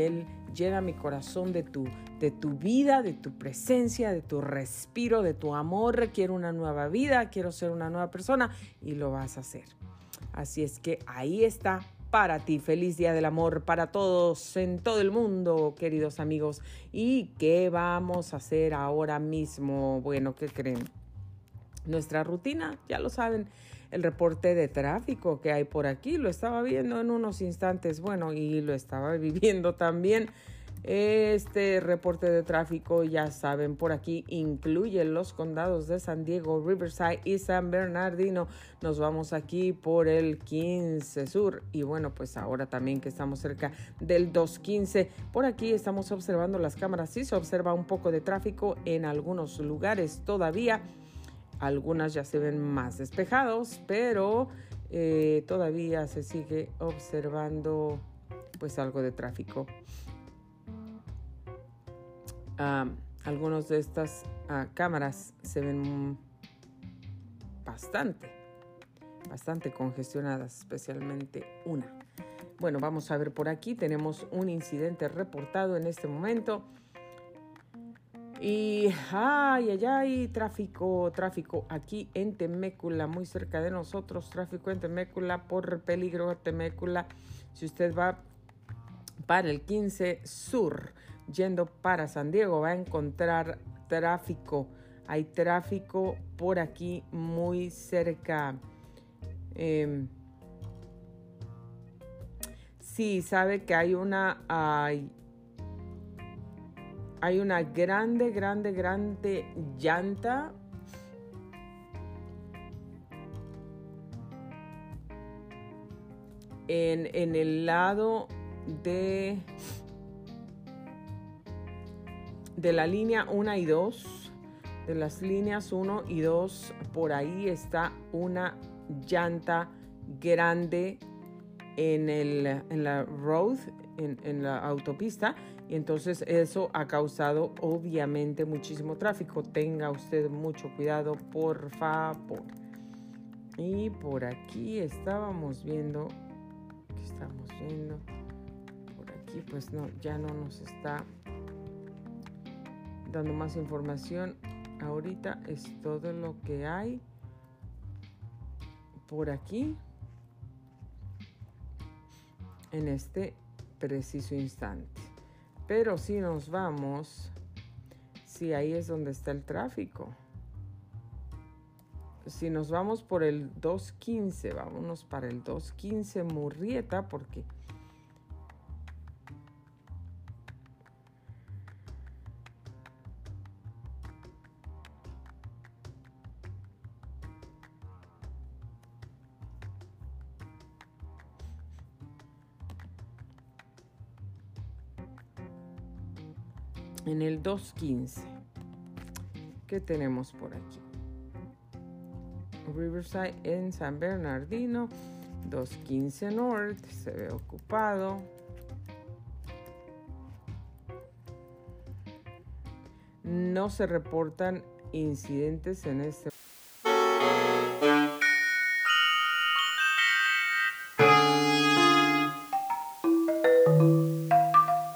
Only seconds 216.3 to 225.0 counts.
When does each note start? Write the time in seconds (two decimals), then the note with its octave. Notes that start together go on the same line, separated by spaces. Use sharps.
216.86 A#3 C#4 F#4 G4 A4
217.20 B2 F#3 A#3 G#4 A4
217.82 D3
218.21 F#6 A#6 C#7 D7
218.85 D#6 F6 D#7 F7 F#7
219.56 C#6 F6 G7
219.78 G6 E7
219.98 F6 A#6 B6 C#7 E7 G7
220.26 B6
220.99 D3 C#4 G#4
221.77 F4
222.53 G5
222.70 A#5
223.04 E4
223.28 D#5
223.44 B4
223.66 D#3
223.80 E4
224.31 F5
224.54 D6
224.68 F5